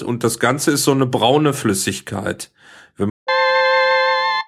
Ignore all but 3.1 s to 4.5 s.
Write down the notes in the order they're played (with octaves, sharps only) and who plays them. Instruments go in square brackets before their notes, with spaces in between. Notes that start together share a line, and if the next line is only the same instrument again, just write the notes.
[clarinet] C5 [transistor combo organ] A5 C6